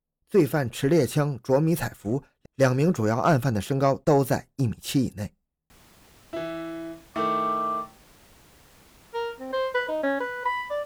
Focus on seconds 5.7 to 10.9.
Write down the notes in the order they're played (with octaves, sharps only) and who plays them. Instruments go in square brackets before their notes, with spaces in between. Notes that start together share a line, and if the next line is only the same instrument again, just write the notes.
[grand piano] E3 E4
[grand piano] D#3 A3 E4 [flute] D6
[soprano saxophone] A#4
C4
C5
B4
D#4
C#4
B4
B5
D5